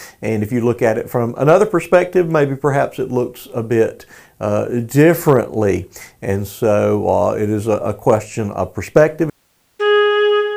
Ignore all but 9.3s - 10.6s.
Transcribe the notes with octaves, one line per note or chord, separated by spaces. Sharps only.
G#4